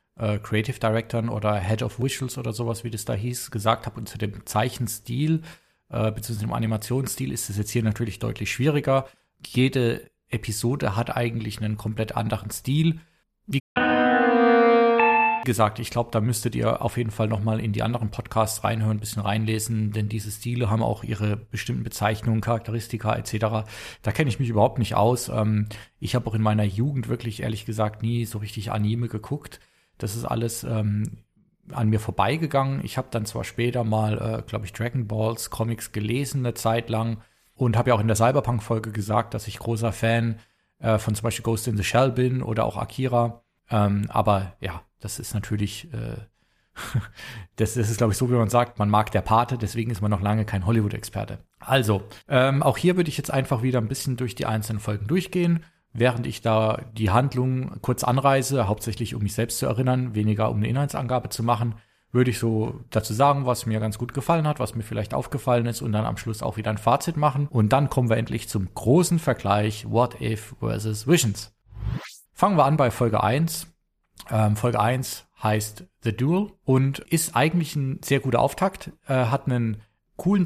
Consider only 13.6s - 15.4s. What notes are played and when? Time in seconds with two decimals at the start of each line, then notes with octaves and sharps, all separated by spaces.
13.77 B3 C4 D#4
14.09 A#3
15.00 A5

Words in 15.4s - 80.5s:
gesagt, ich glaube, da müsstet ihr auf jeden Fall noch mal in die anderen Podcasts reinhören, ein bisschen reinlesen, denn diese Stile haben auch ihre bestimmten Bezeichnungen, Charakteristika etc. Da kenne ich mich überhaupt nicht aus. Ähm, ich habe auch in meiner Jugend wirklich ehrlich gesagt nie so richtig Anime geguckt. Das ist alles ähm, an mir vorbeigegangen. Ich habe dann zwar später mal, äh, glaube ich, Dragon Balls Comics gelesen eine Zeit lang und habe ja auch in der Cyberpunk-Folge gesagt, dass ich großer Fan äh, von zum Beispiel Ghost in the Shell bin oder auch Akira. Ähm, aber ja, das ist natürlich, äh, das, das ist, glaube ich, so, wie man sagt, man mag der Pate, deswegen ist man noch lange kein Hollywood-Experte. Also, ähm, auch hier würde ich jetzt einfach wieder ein bisschen durch die einzelnen Folgen durchgehen, während ich da die Handlung kurz anreise, hauptsächlich um mich selbst zu erinnern, weniger um eine Inhaltsangabe zu machen, würde ich so dazu sagen, was mir ganz gut gefallen hat, was mir vielleicht aufgefallen ist und dann am Schluss auch wieder ein Fazit machen. Und dann kommen wir endlich zum großen Vergleich What If versus Visions. Fangen wir an bei Folge 1. Ähm, Folge 1 heißt The Duel und ist eigentlich ein sehr guter Auftakt, äh, hat einen coolen